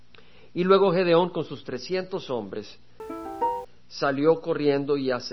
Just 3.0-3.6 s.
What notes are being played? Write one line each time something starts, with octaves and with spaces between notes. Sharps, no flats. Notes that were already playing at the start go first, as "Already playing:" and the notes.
Already playing: A4 A5
E4
G4
B4 A#5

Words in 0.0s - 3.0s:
Y luego Gedeón con sus trescientos hombres